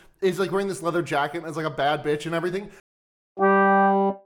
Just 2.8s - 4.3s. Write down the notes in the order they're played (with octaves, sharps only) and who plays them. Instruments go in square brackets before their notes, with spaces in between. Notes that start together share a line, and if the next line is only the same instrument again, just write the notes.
[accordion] G3 [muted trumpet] G4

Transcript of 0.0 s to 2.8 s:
is like wearing this leather jacket and is like a bad bitch and everything.